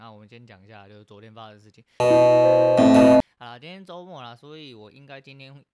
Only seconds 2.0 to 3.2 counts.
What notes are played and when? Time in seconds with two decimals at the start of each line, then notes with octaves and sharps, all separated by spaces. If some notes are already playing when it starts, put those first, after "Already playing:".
Already playing: B2
2.11 E4
2.44 C5
2.78 A2 C4
2.95 B2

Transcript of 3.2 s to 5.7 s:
好了，今天周末啦，所以我应该今天。